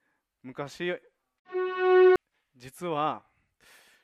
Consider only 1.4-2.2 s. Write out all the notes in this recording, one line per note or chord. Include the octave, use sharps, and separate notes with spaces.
F#4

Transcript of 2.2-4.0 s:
実は